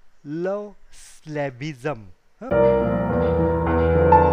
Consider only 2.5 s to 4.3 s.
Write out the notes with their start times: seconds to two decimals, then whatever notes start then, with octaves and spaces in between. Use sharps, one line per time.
2.51 C2 A#4 D5
2.80 A#2 F3
3.09 E2
3.38 E3
3.66 E2
3.95 D3 F3
4.12 A5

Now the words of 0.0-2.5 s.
लव स्लॅबिझम हं